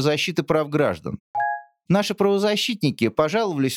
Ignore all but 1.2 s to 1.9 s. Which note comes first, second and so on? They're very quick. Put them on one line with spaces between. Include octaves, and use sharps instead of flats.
G#5 F5 G#6